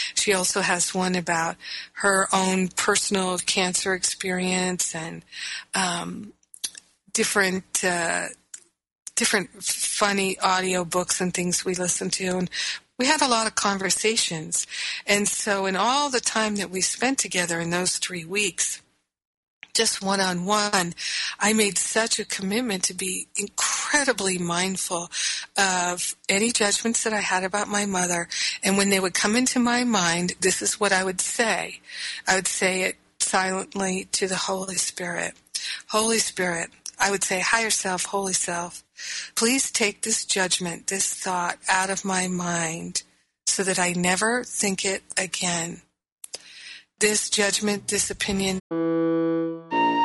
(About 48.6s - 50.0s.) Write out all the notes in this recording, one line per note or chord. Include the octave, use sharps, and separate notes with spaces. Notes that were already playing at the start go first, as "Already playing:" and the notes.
E3
A#1 A#5